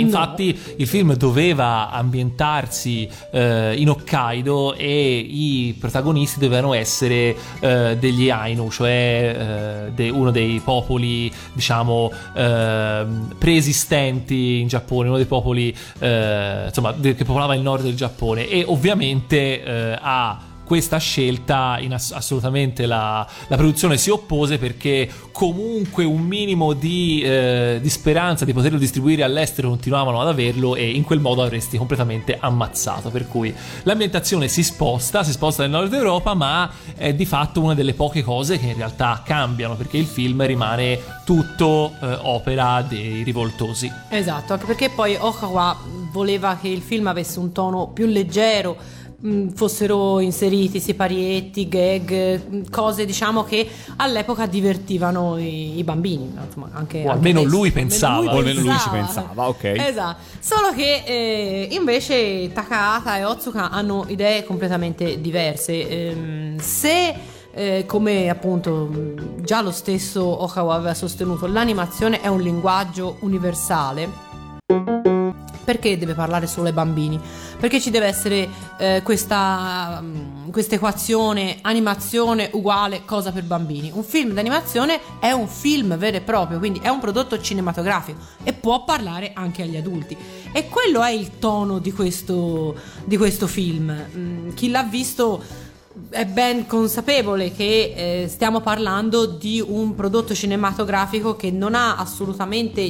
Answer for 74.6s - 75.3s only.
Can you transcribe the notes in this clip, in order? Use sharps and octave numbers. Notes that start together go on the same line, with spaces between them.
F#3
A#3
F#3